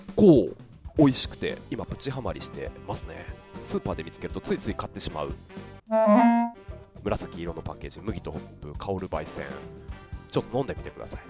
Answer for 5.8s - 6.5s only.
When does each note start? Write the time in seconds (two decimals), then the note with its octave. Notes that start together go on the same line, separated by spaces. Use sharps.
5.89 A3
6.05 G#3
6.15 B3
6.20 A#3